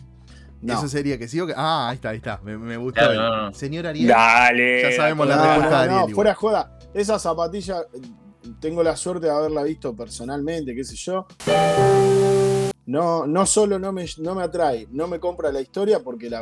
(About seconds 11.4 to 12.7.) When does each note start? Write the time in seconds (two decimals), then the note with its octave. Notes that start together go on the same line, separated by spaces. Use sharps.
11.47 E3 G#4 D5 G5
11.77 C3 G3 G4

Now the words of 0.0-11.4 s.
Eso sería que sí o que. Ah, ahí está, ahí está. Me, gustó. Señor Ariel. Dale. Ya sabemos la respuesta de Ariel. No, fuera joda. Esa zapatilla tengo la suerte de haberla visto personalmente, qué sé yo.